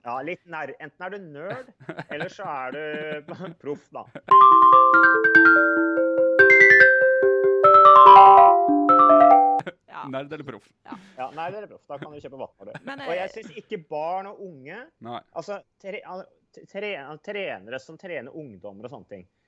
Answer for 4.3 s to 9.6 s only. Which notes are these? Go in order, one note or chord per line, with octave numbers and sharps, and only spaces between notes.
G4 C6
D6
E4 C6
C6
C5 D6
E4 F6
G6
A4
G6
E4 G6
F6
D5
E4
C5
C5
G4 G6
C7
G4 B6
A6
C5 G6
C5
G4
G4
D5 E6
E6
D5 D6
C6
G4 B5
G5
G4 G5
F5
F4
D4
C5 E6
D6
D4 E5
F5
B4 G5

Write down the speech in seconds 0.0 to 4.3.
Ja, litt nær. Enten er du nerd, eller så er du proff, da.